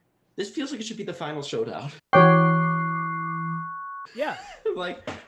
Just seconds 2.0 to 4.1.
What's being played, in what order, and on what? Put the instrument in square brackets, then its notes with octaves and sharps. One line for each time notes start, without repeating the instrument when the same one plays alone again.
[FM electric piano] E3 D6 C7 [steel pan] F#4 C#5 G5 [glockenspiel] C#6 F#6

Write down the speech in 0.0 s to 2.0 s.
this feels like it should be the final showdown.